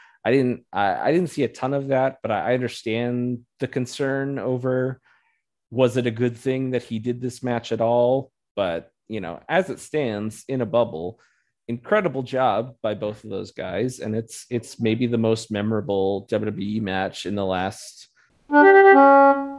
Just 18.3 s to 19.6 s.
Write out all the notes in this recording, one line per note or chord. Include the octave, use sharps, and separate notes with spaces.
D4
G4
G4
G4
C#4